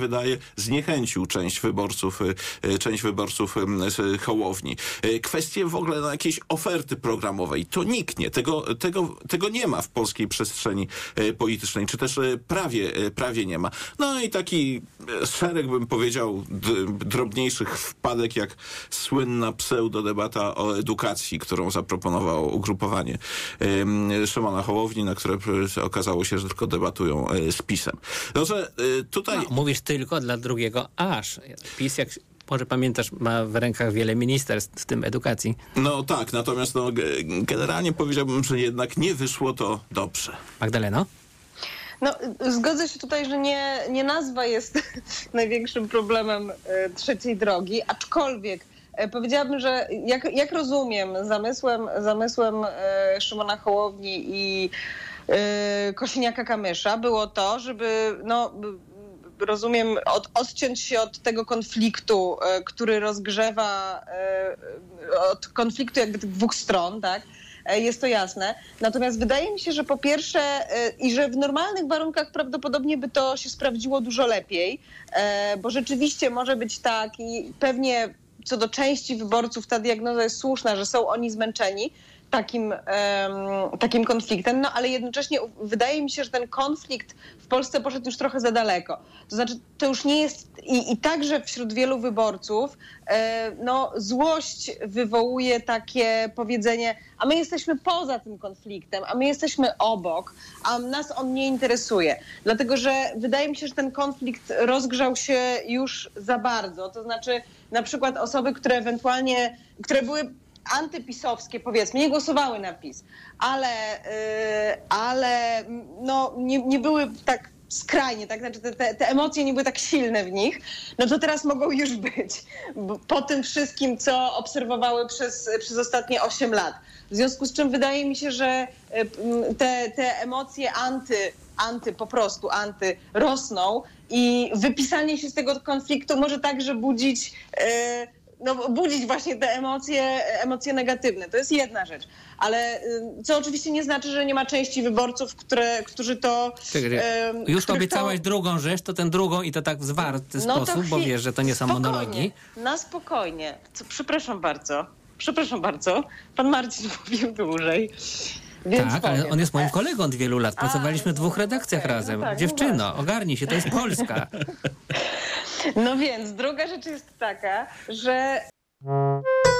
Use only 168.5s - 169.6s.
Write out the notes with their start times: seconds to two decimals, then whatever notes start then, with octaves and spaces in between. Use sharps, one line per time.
168.84 C#3
169.24 C5
169.45 B4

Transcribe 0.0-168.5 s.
wydaje, zniechęcił część wyborców, y, y, część wyborców z Hołowni. Y, Kwestie w ogóle na jakiejś oferty programowej. To niknie. Tego, tego, tego nie ma w polskiej przestrzeni politycznej, czy też prawie, prawie nie ma. No i taki szereg, bym powiedział, drobniejszych wpadek, jak słynna pseudodebata o edukacji, którą zaproponowało ugrupowanie ym, Szymona Hołowni, na które okazało się, że tylko debatują y, z PiSem. No, że y, tutaj... No, mówisz tylko dla drugiego aż. PiS, jak może pamiętasz, ma w rękach wiele ministerstw, w tym edukacji. No tak, natomiast no, ge- generalnie powiedziałbym, że jednak nie wyszło to dobrze. Magdaleno? No, zgodzę się tutaj, że nie, nie nazwa jest największym problemem e, trzeciej drogi, aczkolwiek e, powiedziałabym, że jak, jak rozumiem, zamysłem, zamysłem e, Szymona Hołowni i e, Kosiniaka-Kamysza było to, żeby no, rozumiem, od, odciąć się od tego konfliktu, e, który rozgrzewa, e, od konfliktu jakby tych dwóch stron, tak? E, Jest to jasne. Natomiast wydaje mi się, że po pierwsze i że w normalnych warunkach prawdopodobnie by to się sprawdziło dużo lepiej, e, bo rzeczywiście może być tak i pewnie co do części wyborców ta diagnoza jest słuszna, że są oni zmęczeni. Takim, takim konfliktem, no ale jednocześnie wydaje mi się, że ten konflikt w Polsce poszedł już trochę za daleko. To znaczy, to już nie jest i, i także wśród wielu wyborców e, no, złość wywołuje takie powiedzenie, a my jesteśmy poza tym konfliktem, a my jesteśmy obok, a nas on nie interesuje. Dlatego, że wydaje mi się, że ten konflikt rozgrzał się już za bardzo. To znaczy, na przykład osoby, które ewentualnie, które były antypisowskie, powiedzmy, nie głosowały na PiS, ale, yy, ale no, nie, nie były tak skrajnie, tak? Znaczy te, te, te emocje nie były tak silne w nich, no to teraz mogą już być. Po tym wszystkim, co obserwowały przez, przez ostatnie 8 lat. W związku z czym wydaje mi się, że y, te, te emocje anty, anty, po prostu anty rosną i wypisanie się z tego konfliktu może także budzić y, no, budzić właśnie te emocje, emocje negatywne. To jest jedna rzecz. Ale y, co oczywiście nie znaczy, że nie ma części wyborców, które, którzy to... Czekaj, Już obiecałaś drugą rzecz, to ten drugą i to tak w zwarty No to sposób, bo wiesz, że to nie są spokojnie, monologi. Na spokojnie. Co, przepraszam bardzo. Przepraszam bardzo. Pan Marcin mówił dłużej. Więc tak, ale powiem. on jest moim kolegą od wielu lat. Pracowaliśmy w dwóch redakcjach razem. no tak, no Dziewczyno, ogarnij się, to jest Polska. No więc druga rzecz jest taka, że